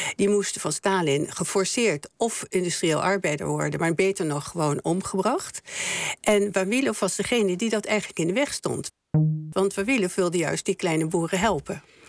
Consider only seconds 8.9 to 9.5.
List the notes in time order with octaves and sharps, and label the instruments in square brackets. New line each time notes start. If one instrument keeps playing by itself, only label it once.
[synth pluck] D#3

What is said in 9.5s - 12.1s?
Want Wawilov wilde juist die kleine boeren helpen.